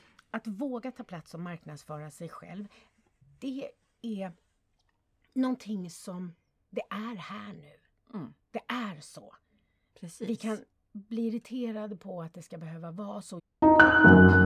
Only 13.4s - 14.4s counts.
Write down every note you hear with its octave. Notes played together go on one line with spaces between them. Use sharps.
D#4
F#6
F#2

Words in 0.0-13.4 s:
att våga ta plats och marknadsföra sig själv. Det är någonting som det är här nu. Det är så. Precis. Vi kan bli irriterade på att det ska behöva vara så.